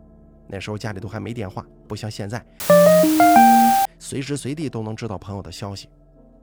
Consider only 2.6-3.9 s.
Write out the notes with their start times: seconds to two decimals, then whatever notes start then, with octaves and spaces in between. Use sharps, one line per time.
2.69 F3 D5
2.86 D#5
3.03 D#4
3.20 F5
3.36 A#3 G5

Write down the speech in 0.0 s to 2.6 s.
那时候家里都还没电话，不像现在